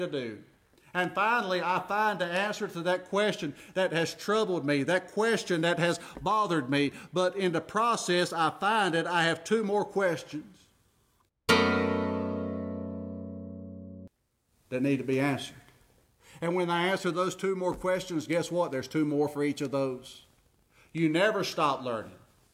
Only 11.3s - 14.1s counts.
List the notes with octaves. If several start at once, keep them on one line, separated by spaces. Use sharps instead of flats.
F#2 A3 B3 A#4 D#5 B5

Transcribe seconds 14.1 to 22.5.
that need to be answered. And when I answer those two more questions, guess what? There's two more for each of those. You never stop learning.